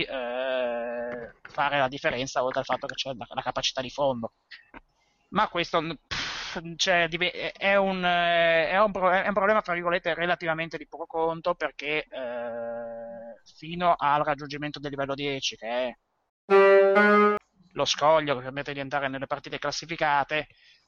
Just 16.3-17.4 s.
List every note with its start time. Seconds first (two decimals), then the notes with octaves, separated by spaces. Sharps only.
16.50 G3
16.95 G#3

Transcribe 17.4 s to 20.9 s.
lo scoglio che permette di entrare nelle partite classificate,